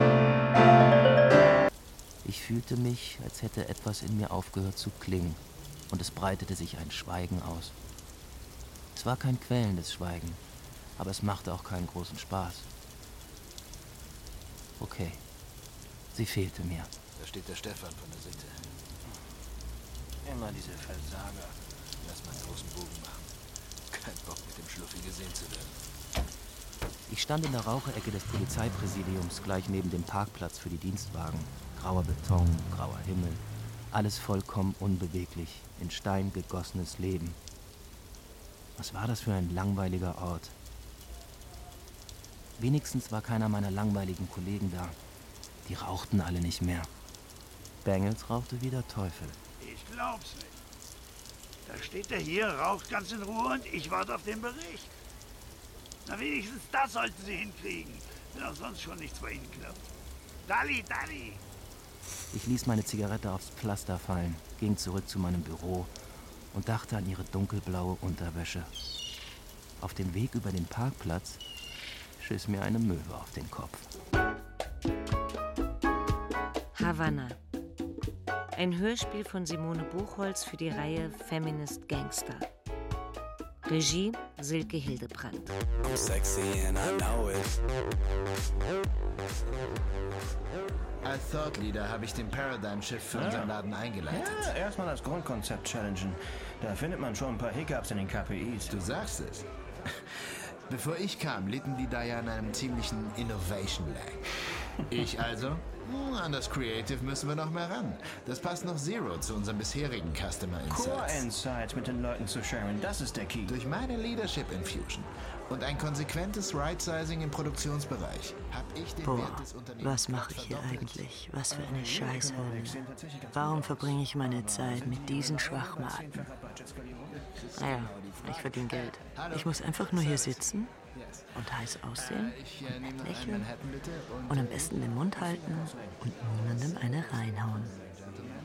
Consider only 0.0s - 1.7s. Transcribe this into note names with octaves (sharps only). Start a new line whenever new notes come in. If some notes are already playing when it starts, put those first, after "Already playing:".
Already playing: C2 A#2 A3 D4 A4 F5
C2 A#2 A3 F5
F5
D#5
D5
C5
D5
D2 C3 G3 D4 G4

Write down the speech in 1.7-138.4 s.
Ich fühlte mich, als hätte etwas in mir aufgehört zu klingen, und es breitete sich ein Schweigen aus. Es war kein quälendes Schweigen, aber es machte auch keinen großen Spaß. Okay, sie fehlte mir. Da steht der Stefan von der Sitte. Immer diese Versager. Lass mal einen großen Bogen machen. Kein Bock, mit dem Schluffi gesehen zu werden. Ich stand in der Raucherecke des Polizeipräsidiums gleich neben dem Parkplatz für die Dienstwagen. Grauer Beton, grauer Himmel, alles vollkommen unbeweglich, in Stein gegossenes Leben. Was war das für ein langweiliger Ort? Wenigstens war keiner meiner langweiligen Kollegen da. Die rauchten alle nicht mehr. Bengels rauchte wieder Teufel. Ich glaub's nicht. Da steht er hier, raucht ganz in Ruhe und ich warte auf den Bericht. Na, wenigstens das sollten Sie hinkriegen, wenn auch sonst schon nichts bei Ihnen klappt. Dalli, Dalli! Ich ließ meine Zigarette aufs Pflaster fallen, ging zurück zu meinem Büro und dachte an ihre dunkelblaue Unterwäsche. Auf dem Weg über den Parkplatz schieß mir eine Möwe auf den Kopf. Havanna. Ein Hörspiel von Simone Buchholz für die Reihe Feminist Gangster. Regie Silke Hildebrandt. I'm sexy and I know it. Als Thought Leader habe ich den Paradigm-Shift für unseren Laden eingeleitet. Ja, erstmal das Grundkonzept challengen. Da findet man schon ein paar Hiccups in den KPIs. Du sagst es. Bevor ich kam, litten die da ja an einem ziemlichen Innovation Lag. Ich also? Hm, An das Creative müssen wir noch mehr ran. Das passt noch Zero zu unserem bisherigen Customer Core Insights. Insights mit den Leuten zu sharen, das ist der Key. Durch meine Leadership Infusion und ein konsequentes Right-Sizing im Produktionsbereich habe ich den Boah, Wert des Unternehmens was mache ich hier eigentlich? Was für eine Scheiße. Warum verbringe ich meine Zeit mit diesen Schwachmaten? Naja, ich verdiene Geld. Ich muss einfach nur hier sitzen und heiß aussehen Ich, äh, und nehme nett einen lächeln Manhattan bitte und, und am besten den Mund halten und niemandem eine reinhauen.